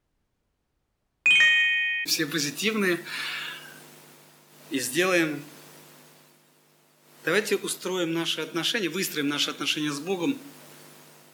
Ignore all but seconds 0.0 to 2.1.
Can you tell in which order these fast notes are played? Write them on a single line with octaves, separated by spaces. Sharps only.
D#7 G7 C#7 A#6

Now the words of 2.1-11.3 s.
все позитивные и сделаем. Давайте устроим наши отношения, выстроим наши отношения с Богом